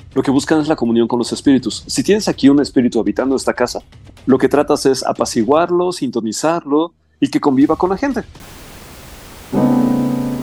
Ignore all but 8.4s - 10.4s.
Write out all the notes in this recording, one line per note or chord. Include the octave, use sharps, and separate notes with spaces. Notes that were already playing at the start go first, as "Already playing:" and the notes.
C#3 G3 A3 B3 C4 D#4